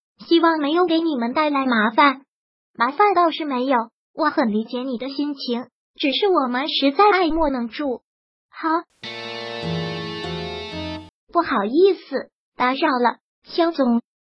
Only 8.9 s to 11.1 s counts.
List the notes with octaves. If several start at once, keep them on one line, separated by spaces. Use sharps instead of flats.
A#2 A3
F#2 A2 E3 G#4
E2 F3 F#4 F5
F2 D#4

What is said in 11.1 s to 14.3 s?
不好意思，打扰了，肖总。